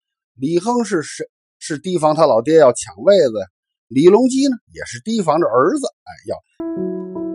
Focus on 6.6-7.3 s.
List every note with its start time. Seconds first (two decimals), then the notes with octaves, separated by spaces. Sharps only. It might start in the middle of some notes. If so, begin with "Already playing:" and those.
Already playing: E4
6.76 F#3
7.15 E4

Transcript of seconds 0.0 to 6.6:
李亨是是是提防他老爹要抢位子，李隆基呢也是提防着儿子，哎，要